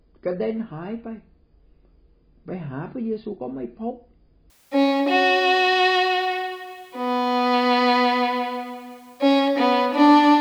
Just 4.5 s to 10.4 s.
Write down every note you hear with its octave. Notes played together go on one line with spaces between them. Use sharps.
C#4
F#4
B3
C#4
B3
D4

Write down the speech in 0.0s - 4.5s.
กระเด็นหายไปไปหาพระเยซูก็ไม่พบ